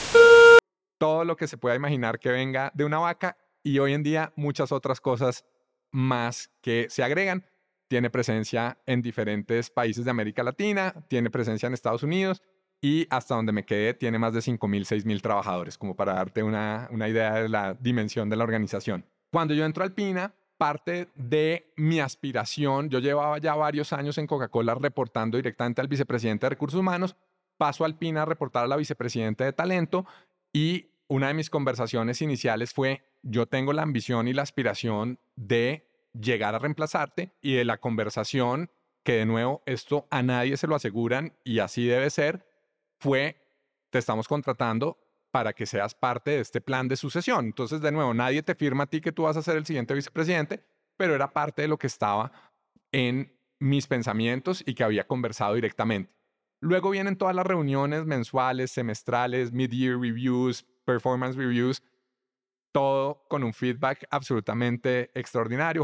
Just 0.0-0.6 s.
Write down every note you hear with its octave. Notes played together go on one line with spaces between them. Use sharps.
A#4